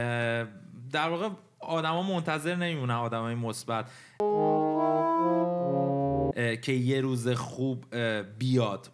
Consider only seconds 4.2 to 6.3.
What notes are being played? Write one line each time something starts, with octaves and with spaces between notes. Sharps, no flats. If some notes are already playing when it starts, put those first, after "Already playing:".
Already playing: G#3
D#3
E4
F3
C#3
D#2